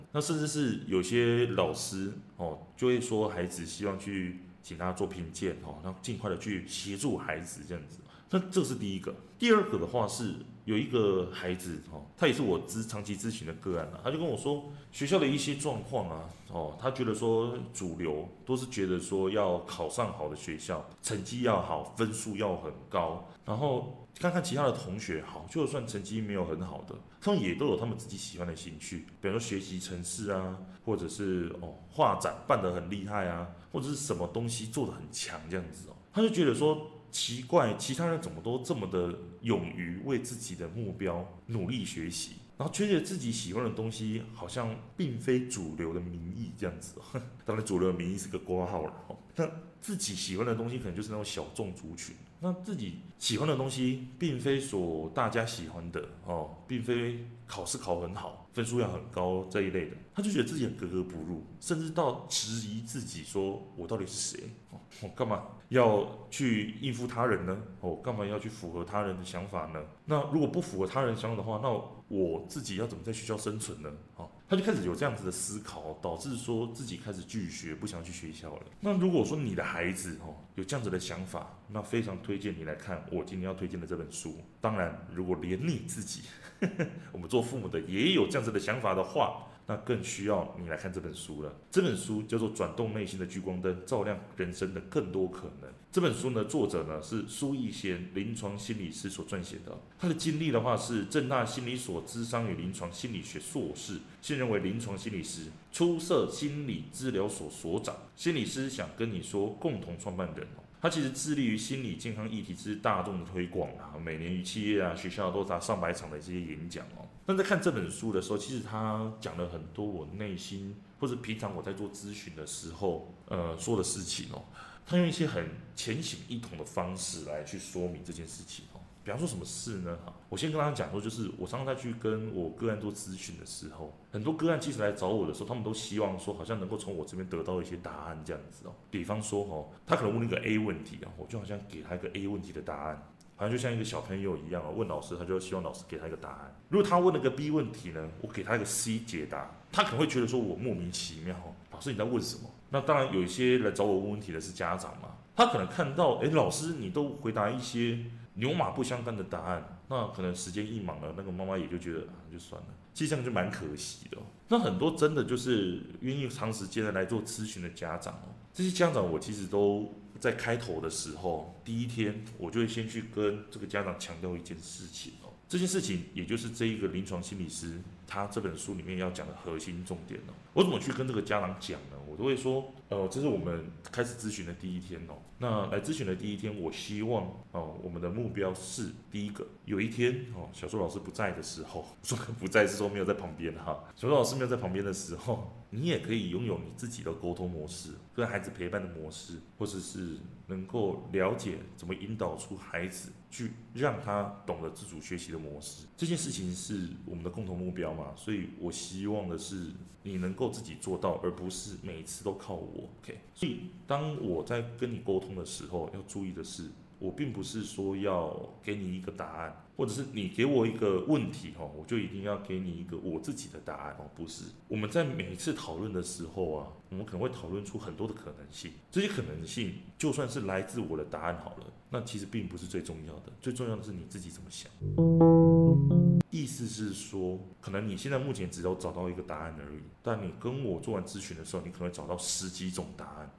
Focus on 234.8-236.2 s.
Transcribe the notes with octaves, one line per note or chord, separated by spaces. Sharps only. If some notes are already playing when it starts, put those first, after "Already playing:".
Already playing: G1
E3
E3
G1
C#3
F3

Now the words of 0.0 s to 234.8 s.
那甚至是有些老师哦就会说孩子希望去。请他做评鉴哦，然后尽快的去协助孩子这样子。那这是第一个。第二个的话是有一个孩子哦，他也是我咨长期咨询的个案啊，他就跟我说学校的一些状况啊，哦，他觉得说主流都是觉得说要考上好的学校，成绩要好，分数要很高，然后。看看其他的同学，好，就算成绩没有很好的，他们也都有他们自己喜欢的兴趣，比如说学习程式啊，或者是哦画展办得很厉害啊，或者是什么东西做得很强这样子哦，他就觉得说奇怪，其他人怎么都这么的勇于为自己的目标努力学习，然后觉得自己喜欢的东西好像并非主流的民意这样子哦， 当然主流的民意是个括号了哦，那。自己喜欢的东西可能就是那种小众族群，那自己喜欢的东西并非所大家喜欢的哦，并非考试考很好，分数要很高这一类的，他就觉得自己很格格不入，甚至到质疑自己说：“我到底是谁？哦，我干嘛要去应付他人呢？哦，干嘛要去符合他人的想法呢？那如果不符合他人想法的话，那我自己要怎么在学校生存呢？”哦，他就开始有这样子的思考，导致说自己开始拒学，不想去学校了。那如果说你的孩子哦有这样子的想法，那非常推荐你来看我今天要推荐的这本书。当然，如果连你自己，呵 呵我们做父母的也有这样子的想法的话，那更需要你来看这本书了。这本书叫做《转动内心的聚光灯，照亮人生的更多可能》。这本书呢，作者呢是苏逸贤，临床心理师所撰写的。他的经历的话是正大心理所智商与临床心理学硕士，现任为临床心理师，出色心理治疗所所长。心理师想跟你说，共同创办人。他其实致力于心理健康议题之大众的推广啊，每年于企业啊、学校都达上百场的这些演讲哦。但在看这本书的时候，其实他讲了很多我内心或者平常我在做咨询的时候，呃，说的事情哦。他用一些很浅显易懂的方式来去说明这件事情哦。比方说什么事呢？哈，我先跟大家讲说，就是我常常在去跟我个案做咨询的时候，很多个案其实来找我的时候，他们都希望说，好像能够从我这边得到一些答案这样子哦。比方说哈，他可能问一个 A 问题啊，我就好像给他一个 A 问题的答案，好像就像一个小朋友一样啊，问老师，他就希望老师给他一个答案。如果他问了个 B 问题呢，我给他一个 C 解答，他可能会觉得说我莫名其妙，老师你在问什么？那当然有一些来找我问问题的是家长嘛，他可能看到，诶，老师你都回答一些。牛马不相干的答案，那可能时间一忙了，那个妈妈也就觉得啊，就算了。其实这样就蛮可惜的。那很多真的就是愿意长时间的来做咨询的家长哦，这些家长我其实都在开头的时候，第一天我就会先去跟这个家长强调一件事情。这件事情也就是这一个临床心理师他这本书里面要讲的核心重点哦。我怎么去跟这个家长讲呢？我都会说，呃，这是我们开始咨询的第一天哦。那来咨询的第一天，我希望哦，我们的目标是第一个，有一天哦，小树老师不在的时候， 说不在是说没有在旁边哈，小树老师没有在旁边的时候，你也可以拥有你自己的沟通模式，跟孩子陪伴的模式，或者是能够了解怎么引导出孩子去让他懂得自主学习的模式。这件事情是我们的共同目标嘛，所以我希望的是你能够自己做到，而不是每一次都靠我。OK，所以当我在跟你沟通的时候，要注意的是，我并不是说要给你一个答案。或者是你给我一个问题哈，我就一定要给你一个我自己的答案哦，不是。我们在每一次讨论的时候啊，我们可能会讨论出很多的可能性。这些可能性就算是来自我的答案好了，那其实并不是最重要的。最重要的是你自己怎么想。